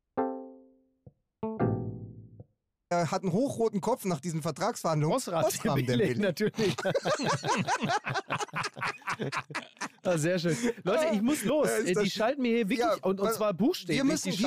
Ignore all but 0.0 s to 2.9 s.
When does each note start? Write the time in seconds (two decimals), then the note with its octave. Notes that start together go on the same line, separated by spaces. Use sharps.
0.17 C4 G4 A4 F5
1.43 A3
1.60 A1 G#2 B2 G4 F5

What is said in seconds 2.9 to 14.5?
er hat einen hochroten Kopf nach diesen Vertragsverhandlungen. Osram Osram Dembele, Dembele. natürlich. ah, sehr schön. Leute, ich muss los. Äh, die schalten mir hier wirklich, Ja, und, und zwar buchstäblich, wir müssen- die wir